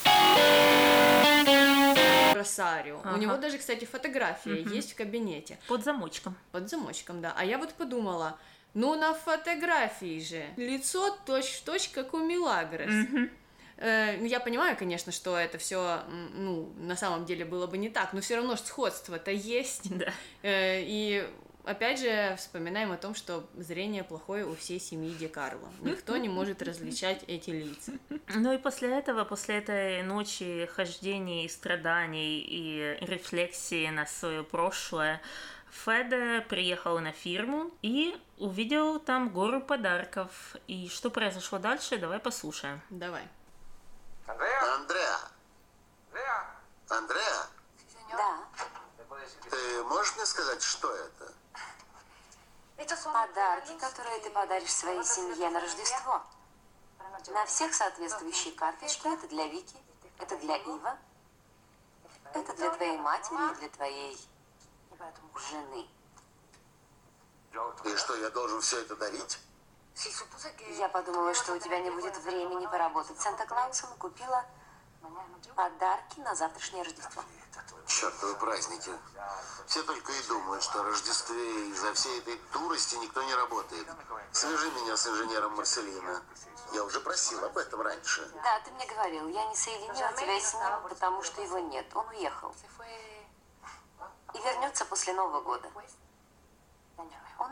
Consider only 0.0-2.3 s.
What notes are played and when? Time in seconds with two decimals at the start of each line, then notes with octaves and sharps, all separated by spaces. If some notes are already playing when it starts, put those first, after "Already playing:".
0.07 F#4 G#4
0.36 B3 D4
1.24 D4
1.48 C#4
1.97 C4 D#4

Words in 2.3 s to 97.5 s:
Росарио. У Ага. него даже, кстати, фотография есть в кабинете. Под замочком. Под замочком, да. А я вот подумала, ну на фотографии же лицо точь-в-точь, как у Милагрос. Ну, я понимаю, конечно, что это все, ну, на самом деле было бы не так, но все равно сходство-то есть. Да. Э, и опять же вспоминаем о том, что зрение плохое у всей семьи Ди Карло. Никто не может различать эти лица. Ну и после этого, после этой ночи хождений, страданий и рефлексии на свое прошлое, Феде приехал на фирму и увидел там гору подарков. И что произошло дальше, давай послушаем. Давай. Андреа, Andrea, Андреа, Да, ты можешь мне сказать, что это? подарки, которые ты подаришь своей семье на Рождество. На всех соответствующие карточки. Это для Вики, это для Ива, это для твоей матери и для твоей жены. И что, я должен все это дарить? Я подумала, что у тебя не будет времени поработать Санта-Клаусом и купила подарки на завтрашнее Рождество. Чертовы праздники. Все только и думают, что о Рождестве из-за всей этой дурости никто не работает. Свяжи меня с инженером Марселина. Я уже просил об этом раньше. Да, ты мне говорил, я не соединила тебя с ним, потому что его нет. Он уехал. И вернется после Нового года. Он